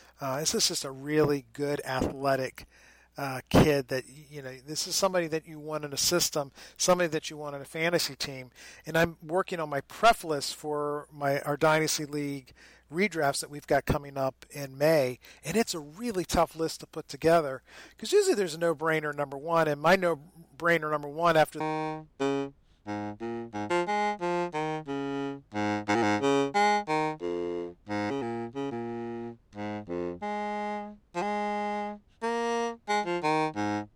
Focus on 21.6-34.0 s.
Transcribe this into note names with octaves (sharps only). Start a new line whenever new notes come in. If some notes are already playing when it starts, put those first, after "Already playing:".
Already playing: D#3
C#3
G#2
A#2
G#2
F3
G#3
F3
D#3
C#3
G#2
G#2
A#2
G#2
C#3
G#3
D#3
F2
G#2
C#3
A#2
C#3
A#2
G#2
F2
G#3
F3
G#3
A#3
G#3
F3
D#3
G#2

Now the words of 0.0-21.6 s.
Uh, this is just a really good athletic uh, kid that you know. This is somebody that you want in a system, somebody that you want in a fantasy team. And I'm working on my pref list for my our dynasty league redrafts that we've got coming up in May, and it's a really tough list to put together because usually there's a no-brainer number one, and my no-brainer number one after